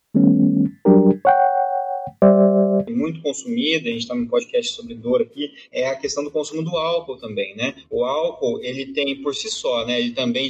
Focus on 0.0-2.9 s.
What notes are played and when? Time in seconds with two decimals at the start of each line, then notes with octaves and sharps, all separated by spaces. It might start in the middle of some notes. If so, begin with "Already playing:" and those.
0.14 D#3 G3 A3 B3 C#4
0.85 F#3 G3 D4 G4 A#4
1.25 C#5 F#5 G5
2.22 G3 G4 C5 D5 E5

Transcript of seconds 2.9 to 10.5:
é muito consumida, a gente está num podcast sobre dor aqui, é a questão do consumo do álcool também, né? O álcool, ele tem por si só, né, ele também